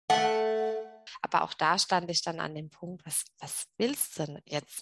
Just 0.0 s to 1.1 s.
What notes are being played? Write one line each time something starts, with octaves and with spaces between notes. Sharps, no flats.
A3 F#5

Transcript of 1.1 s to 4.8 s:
Aber auch da stand ich dann an dem Punkt, was, was willst du denn jetzt